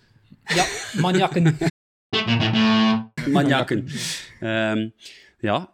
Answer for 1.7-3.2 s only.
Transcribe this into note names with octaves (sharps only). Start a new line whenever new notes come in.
A3
A#2
A2
A2